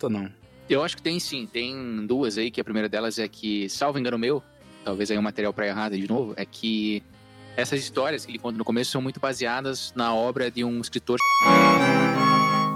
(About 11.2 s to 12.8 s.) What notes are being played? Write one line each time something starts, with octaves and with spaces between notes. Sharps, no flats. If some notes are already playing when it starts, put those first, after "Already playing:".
Already playing: C#6
E3 G3 A#3 C#4
C3 E3 G#3 G5
D#3 G#3 C4 C#6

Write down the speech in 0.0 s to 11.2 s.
ou não? Eu acho que tem sim, tem duas aí, que a primeira delas é que, salvo engano meu, talvez aí um material pra errada de novo, é que essas histórias que ele conta no começo são muito baseadas na obra de um escritor